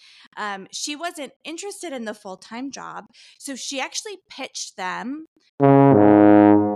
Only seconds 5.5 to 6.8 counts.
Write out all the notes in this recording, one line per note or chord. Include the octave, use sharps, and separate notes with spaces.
C#3
G#2